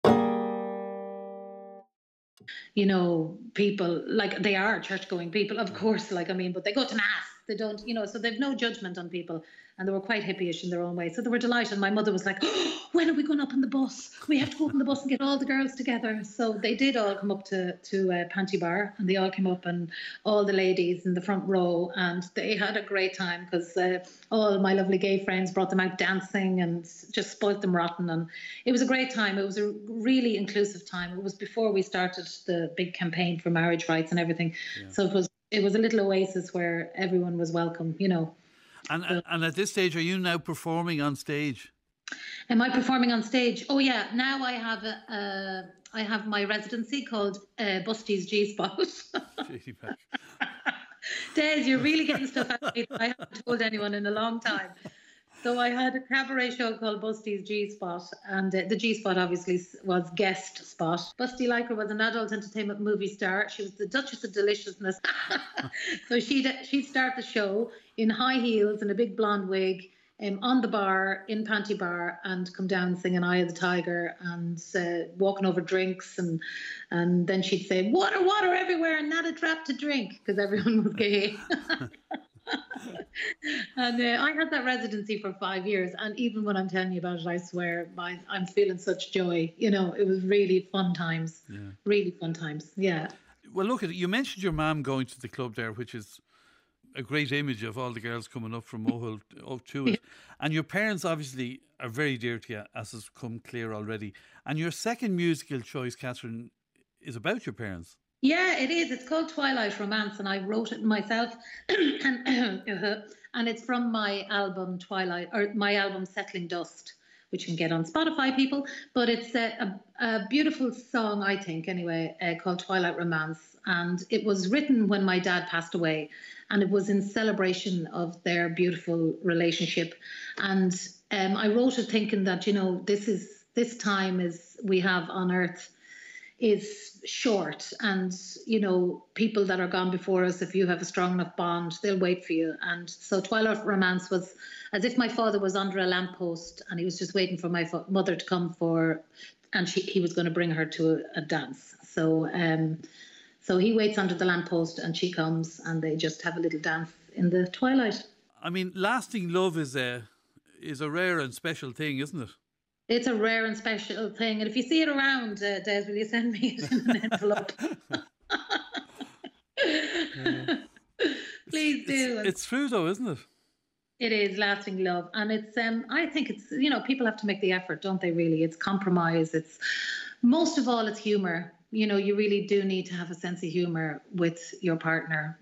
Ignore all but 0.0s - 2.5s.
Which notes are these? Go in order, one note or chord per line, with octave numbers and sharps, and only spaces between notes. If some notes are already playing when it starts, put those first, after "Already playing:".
D2 D3 G3 A#3 G#4